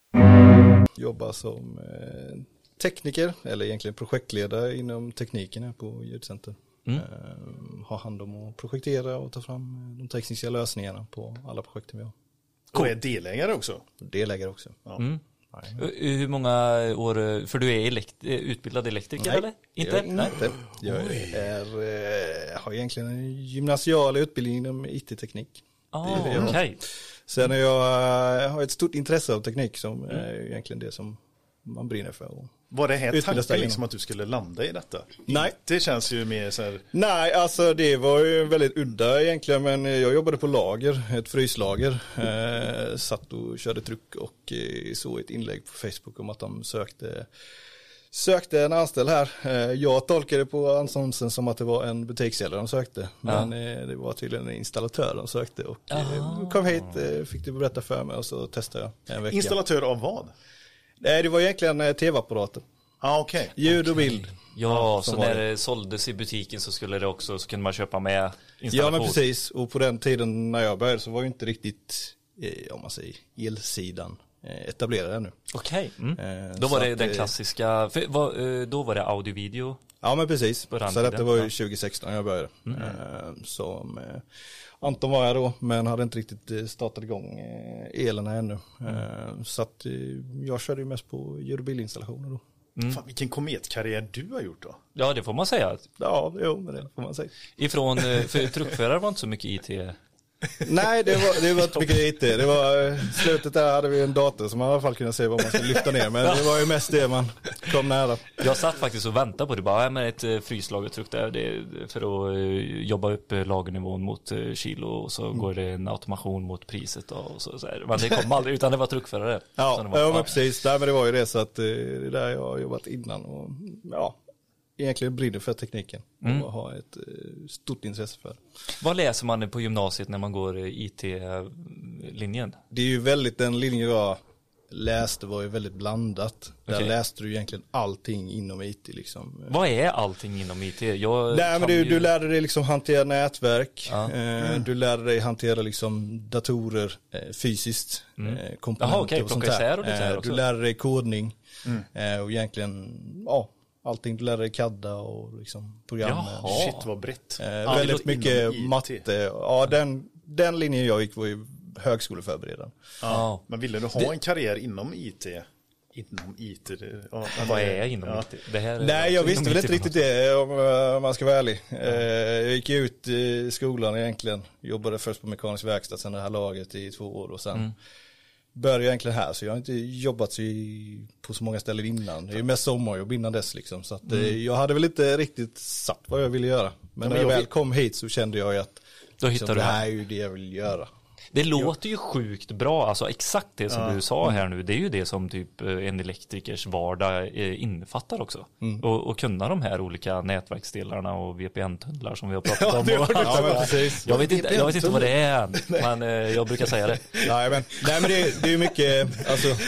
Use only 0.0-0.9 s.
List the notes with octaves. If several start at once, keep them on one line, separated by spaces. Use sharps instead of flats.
G2 B2